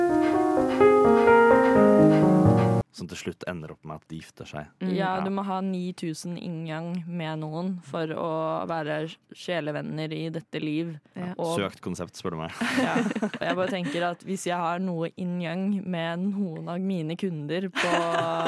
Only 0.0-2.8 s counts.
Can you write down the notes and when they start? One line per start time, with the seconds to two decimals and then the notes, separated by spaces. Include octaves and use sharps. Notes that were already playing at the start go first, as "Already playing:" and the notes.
Already playing: F4
0.09 D#4
0.33 F#4
0.57 C4
0.80 G#4
1.05 A#3
1.27 A#4
1.51 C4
1.75 G#3
1.98 D#3
2.22 F#3
2.45 A#2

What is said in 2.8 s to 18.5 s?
som til slutt ender opp med at de gifter seg. Mm. Ja, du må ha 9000 yin-yang med noen for å være sjelevenner i dette liv. Ja. Og, Søkt konsept, spør du meg. ja, og jeg bare tenker at hvis jeg har noe yin-yang med noen av mine kunder på